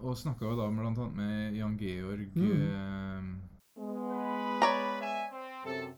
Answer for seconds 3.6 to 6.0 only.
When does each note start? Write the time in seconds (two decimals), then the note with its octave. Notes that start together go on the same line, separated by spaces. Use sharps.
3.78 G#3 B3
4.11 B4 B5
4.62 C#5 D5 A#5
5.01 E5 G#5
5.30 C4
5.64 F#2 C3 A4